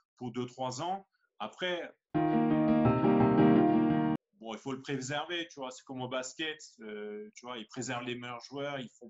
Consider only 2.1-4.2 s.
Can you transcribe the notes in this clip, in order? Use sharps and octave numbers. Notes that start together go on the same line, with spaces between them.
D#3 F4
A#3
D#3 D#4
A#3
C3
D#3 G3 A#3
C3
D#3 G3 A#3
D#3 F4
A#3
D#3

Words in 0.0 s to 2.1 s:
pour 2-3 ans. Après,